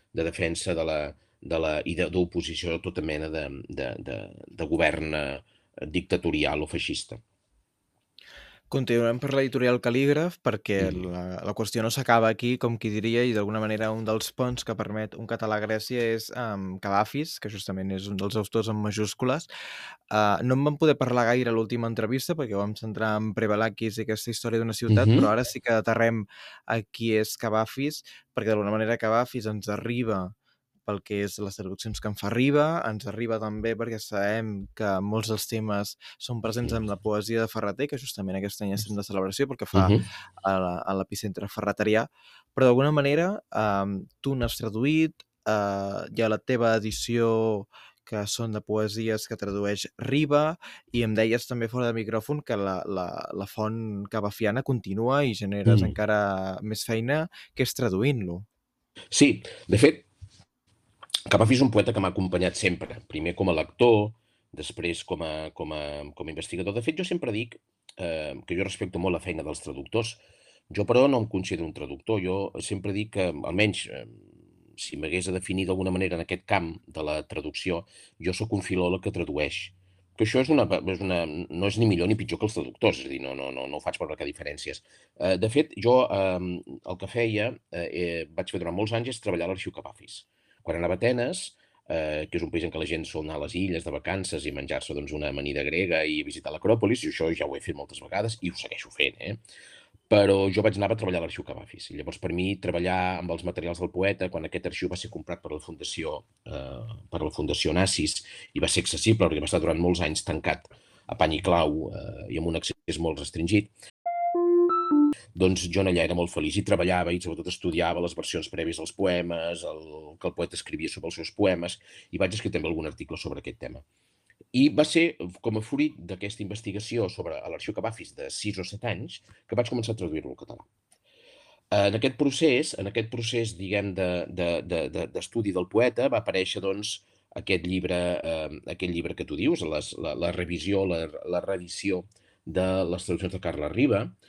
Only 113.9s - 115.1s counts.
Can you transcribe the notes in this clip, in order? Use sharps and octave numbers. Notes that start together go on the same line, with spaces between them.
F5
F4
E6
D4